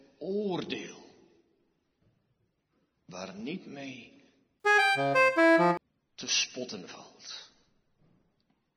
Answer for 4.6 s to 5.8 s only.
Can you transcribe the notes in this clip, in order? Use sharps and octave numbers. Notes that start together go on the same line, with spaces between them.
G#4
G5
C#3
C5
E4
F3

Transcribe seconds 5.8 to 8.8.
te spotten valt.